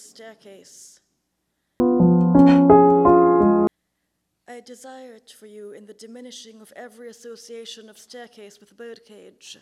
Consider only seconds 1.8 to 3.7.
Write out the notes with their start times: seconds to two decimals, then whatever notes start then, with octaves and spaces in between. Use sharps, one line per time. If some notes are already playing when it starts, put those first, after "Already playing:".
Already playing: B3 F4
2.00 F3
2.35 C#4
2.70 G#4
3.05 F4
3.40 G#3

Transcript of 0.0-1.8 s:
staircase.